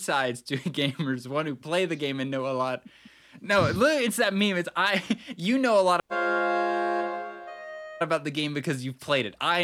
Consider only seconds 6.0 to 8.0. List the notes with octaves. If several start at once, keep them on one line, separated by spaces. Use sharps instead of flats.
G#3 F4 C5 C#5 F5
D#5